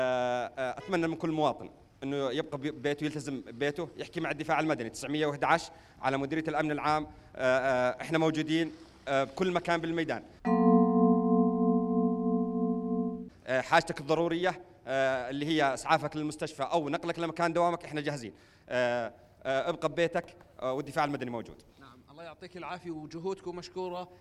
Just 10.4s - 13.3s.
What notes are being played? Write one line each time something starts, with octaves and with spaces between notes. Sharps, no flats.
F#3 A#3 B3 A4 F5 C6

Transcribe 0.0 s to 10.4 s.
أتمنى من كل مواطن إنه يبقى ببيته يلتزم ببيته يحكي مع الدفاع المدني. 911 على مديرية الأمن العام إحنا موجودين بكل مكان بالميدان.